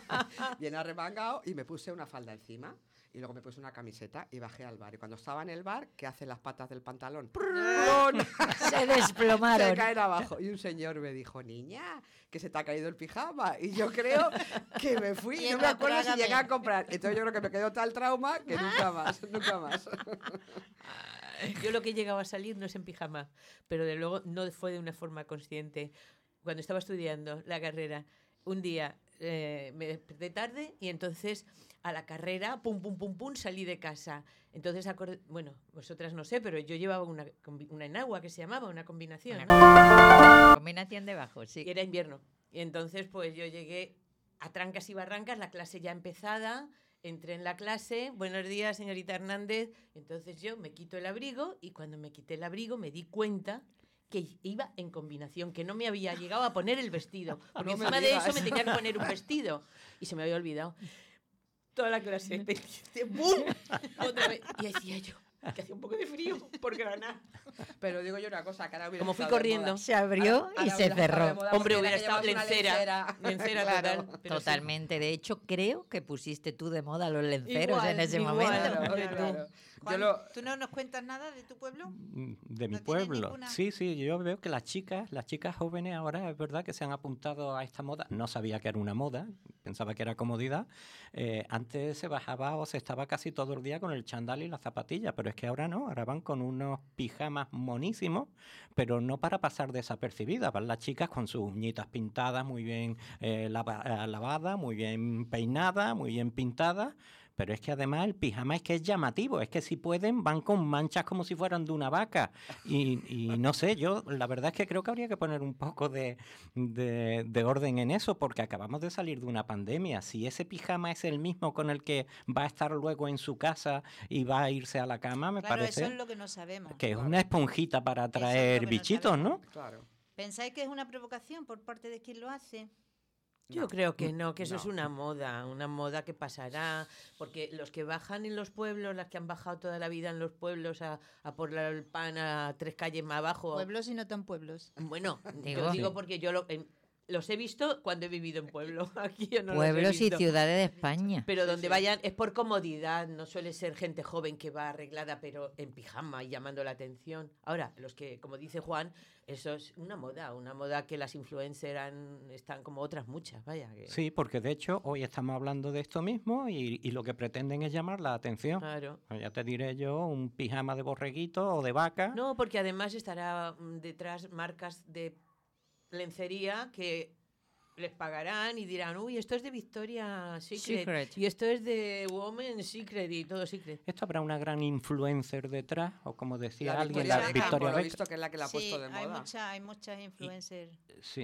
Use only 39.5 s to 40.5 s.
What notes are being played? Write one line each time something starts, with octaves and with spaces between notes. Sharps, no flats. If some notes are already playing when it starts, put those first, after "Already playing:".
Already playing: F3 D5
F4
F5
A3
F5
F#5
D4 F5